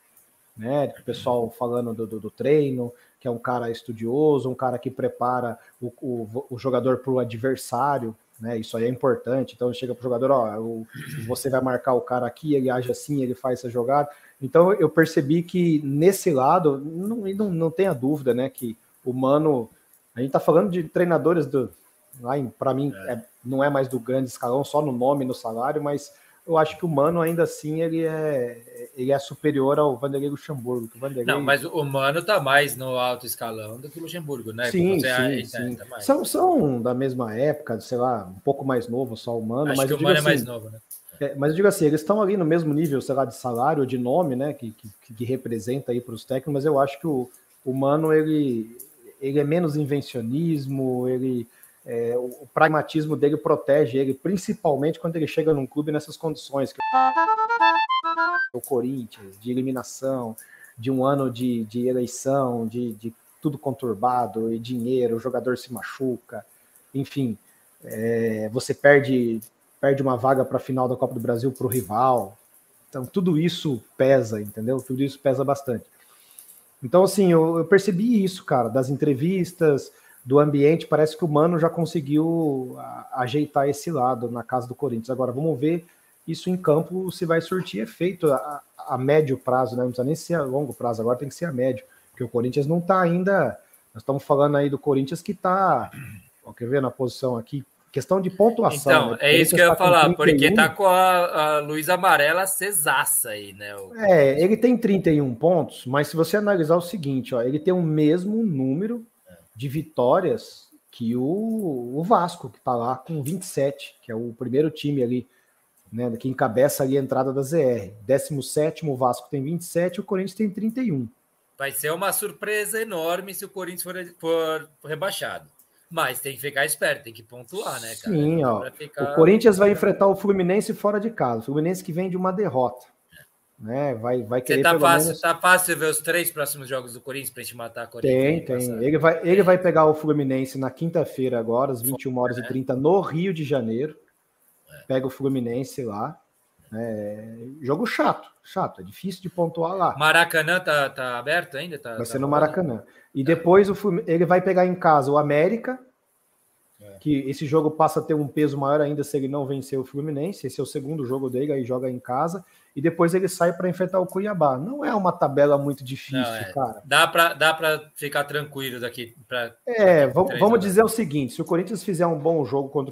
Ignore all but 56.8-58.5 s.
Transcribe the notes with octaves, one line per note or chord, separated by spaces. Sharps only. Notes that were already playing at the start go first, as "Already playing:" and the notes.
Already playing: A5
C4
E4
A4
A4
A#4
E4 A5
A5
C6
E4 E6
E4 F6
F4
G6